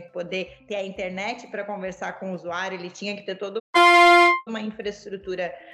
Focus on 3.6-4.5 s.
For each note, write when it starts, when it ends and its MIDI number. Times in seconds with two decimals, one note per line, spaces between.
3.75 4.26 65
3.75 4.34 84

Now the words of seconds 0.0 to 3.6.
que poder ter a internet para conversar com o usuário, ele tinha que ter toda